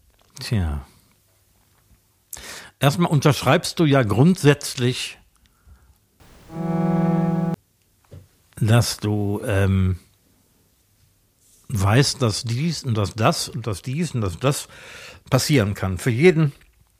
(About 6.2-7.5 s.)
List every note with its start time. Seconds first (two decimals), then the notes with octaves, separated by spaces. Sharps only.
6.52 E3 F#3